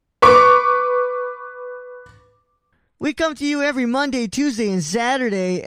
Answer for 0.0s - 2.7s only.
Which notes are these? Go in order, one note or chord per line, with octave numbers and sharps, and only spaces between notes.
B4 C#6 D6